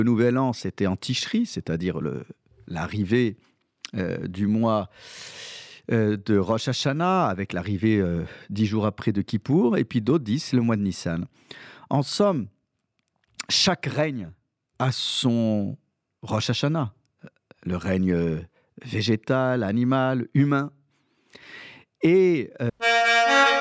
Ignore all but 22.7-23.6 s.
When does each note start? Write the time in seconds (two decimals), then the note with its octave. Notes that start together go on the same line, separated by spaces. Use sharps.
22.82 A#3
23.05 A#3
23.28 C#4
23.45 A#3